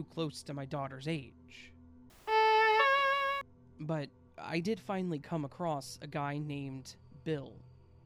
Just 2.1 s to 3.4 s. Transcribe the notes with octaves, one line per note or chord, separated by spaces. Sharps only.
A4
C#5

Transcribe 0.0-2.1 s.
close to my daughter's age.